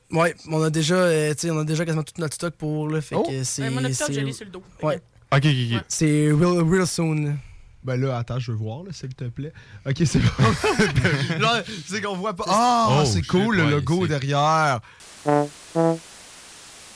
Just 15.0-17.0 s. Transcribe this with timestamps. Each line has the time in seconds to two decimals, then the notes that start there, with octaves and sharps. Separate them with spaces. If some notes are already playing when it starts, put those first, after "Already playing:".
15.26 D3
15.76 E3